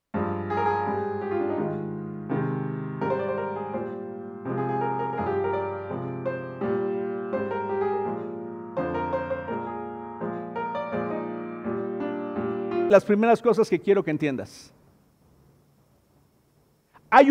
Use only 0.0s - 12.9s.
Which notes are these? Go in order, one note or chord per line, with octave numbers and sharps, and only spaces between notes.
G2 F3 G#3
G#4
A#4
G#4
G#2 G3
G4
F4
D4
D#4
G#2 D#3 G#3 F4
C3 D#3 G#3
G#2 G3 A#4
C5
D5
C5
A#4
G#4
A#2 G3 C5
C3 F3 G#3
G#4
G#4
A#4
A#4
A#4
G2 F3 G#3 G#4
G4
A#4
D5
C3 F3 G#3
C5
A#2 G3
G#2 G3 C5
A#4
G4
G#4
A#4
A#2 F3 G#3
F2 D3 F3 C5
A#4
C5
C5
A#2 G#3 A#4
G#4
A#2 F3 G#3
A#4
D5
A#2 F3 G#3 D5
D#4
A#2 G3
D4
A#2 G3
F4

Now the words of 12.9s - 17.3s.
las primeras cosas que quiero que entiendas. Hay